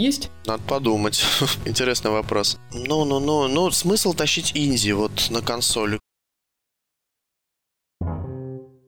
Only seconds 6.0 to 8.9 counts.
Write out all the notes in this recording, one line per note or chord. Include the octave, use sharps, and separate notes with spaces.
F2
E2
D#3
F#2
C3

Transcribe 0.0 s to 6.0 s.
есть? Надо подумать. Интересный вопрос. Ну-ну-ну, ну смысл тащить инди вот на консоль.